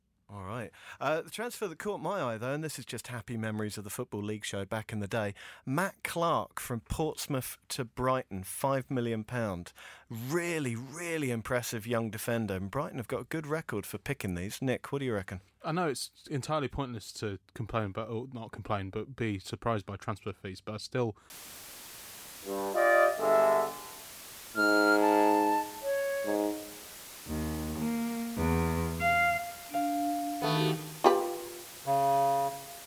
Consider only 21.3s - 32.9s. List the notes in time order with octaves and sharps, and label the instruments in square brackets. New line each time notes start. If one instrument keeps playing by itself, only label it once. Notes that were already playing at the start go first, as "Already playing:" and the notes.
[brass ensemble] G2
F4 G4 D5 D#5
G1 D3 G#3 A4 E5
[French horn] G#2 [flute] F6
[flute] A5
C#5
[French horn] G#2
[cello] D#2
A#3
E2
F5
[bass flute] D4 [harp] F5 D7
[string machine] D#3 F#4 G4 [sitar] A3 B3
[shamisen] F4 G4 B4
[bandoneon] C#3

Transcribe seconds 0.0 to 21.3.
All right. Uh, the transfer that caught my eye, though, and this is just happy memories of the Football League show back in the day Matt Clark from Portsmouth to Brighton, £5 million. Really, really impressive young defender. And Brighton have got a good record for picking these. Nick, what do you reckon? I know it's entirely pointless to complain, but or not complain, but be surprised by transfer fees. But I still